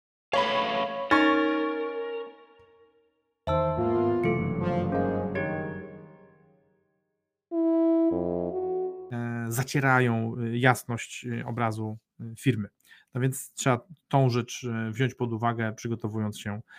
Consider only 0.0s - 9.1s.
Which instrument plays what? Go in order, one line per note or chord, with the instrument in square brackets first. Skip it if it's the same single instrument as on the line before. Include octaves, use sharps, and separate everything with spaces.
[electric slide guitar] A3 B4 F5 [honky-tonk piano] C#5 B5
[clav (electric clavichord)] C#4 [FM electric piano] D#4 [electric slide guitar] A#4 [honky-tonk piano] C#6 A6
[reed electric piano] E2 D#3 [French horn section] C5 [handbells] E5 A5 E6
[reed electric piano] G#2 [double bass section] A#3 B3 [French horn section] F4
[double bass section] F#1 G2 F#3 [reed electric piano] C3 E3 A3 [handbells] A4 C#7
[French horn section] F3
[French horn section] G#3 D#4 G#4 [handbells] C#4 F5 [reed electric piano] A#4 C5
[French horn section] D#3 [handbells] G4 G#4 C#5 [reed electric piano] G#6
[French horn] E4
F2
F#4